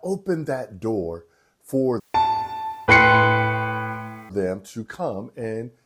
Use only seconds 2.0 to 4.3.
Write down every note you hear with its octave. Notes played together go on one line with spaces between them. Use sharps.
A5
A2 B4 G5 C6 C7 C#7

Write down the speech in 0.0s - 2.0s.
opened that door for